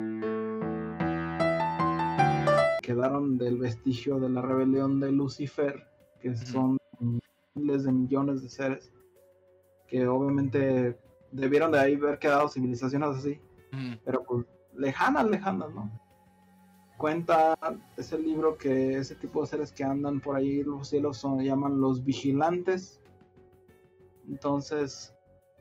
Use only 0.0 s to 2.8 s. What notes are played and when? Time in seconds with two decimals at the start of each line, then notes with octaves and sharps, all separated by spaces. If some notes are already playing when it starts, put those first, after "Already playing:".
Already playing: A2
0.22 A3
0.62 E2
1.00 E2
1.40 E2 E5
1.60 A5
1.79 E2 C6
1.99 A5
2.18 D2 G5
2.47 D5
2.58 E5